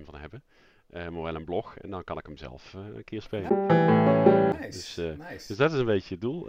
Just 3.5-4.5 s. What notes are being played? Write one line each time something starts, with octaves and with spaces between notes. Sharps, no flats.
G3
E3
A2
C#4
G3